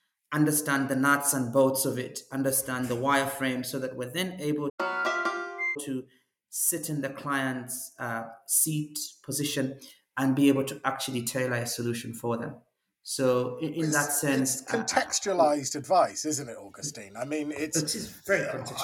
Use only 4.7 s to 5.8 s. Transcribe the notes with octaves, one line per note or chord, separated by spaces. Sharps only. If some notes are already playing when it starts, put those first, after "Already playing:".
F#3 B3 F6
F4 G4 E5
F4 G4
C7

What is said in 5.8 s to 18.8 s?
to sit in the client's uh, seat position and be able to actually tailor a solution for them. So, in, in that sense, uh, contextualized uh, advice, isn't it, Augustine? I mean, it's it very contextual.